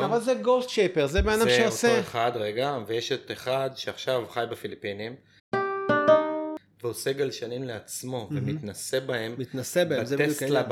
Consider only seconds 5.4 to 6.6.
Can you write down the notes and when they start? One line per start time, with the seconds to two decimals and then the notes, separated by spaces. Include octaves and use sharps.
5.53 G4
5.89 D4
6.08 D#4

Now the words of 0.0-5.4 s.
כן, אבל זה גוסט שייפר, זה בן אדם זה שעושה... אותו אחד רגע, ויש את אחד שעכשיו חי בפיליפינים,